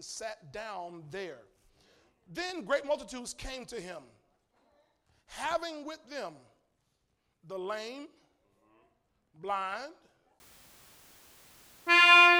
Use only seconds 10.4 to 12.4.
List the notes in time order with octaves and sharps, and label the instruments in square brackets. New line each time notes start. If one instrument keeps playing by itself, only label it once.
[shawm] F4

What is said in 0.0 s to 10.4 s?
sat down there. Then great multitudes came to him, having with them the lame, blind,